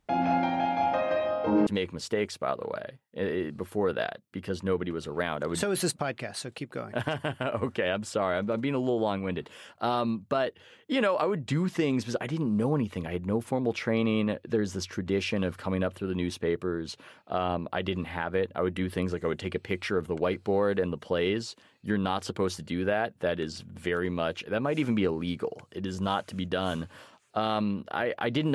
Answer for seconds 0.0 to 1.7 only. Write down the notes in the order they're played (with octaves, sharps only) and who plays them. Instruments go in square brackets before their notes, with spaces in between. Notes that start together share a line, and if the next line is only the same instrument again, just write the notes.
[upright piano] F3 C4 F4 [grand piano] F5 G#5
[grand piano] F5 G#5
G5 A#5
F5 G#5
F5 G#5
C5 D#5
C5 D#5
[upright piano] G#3 D#4 A#4 [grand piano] C5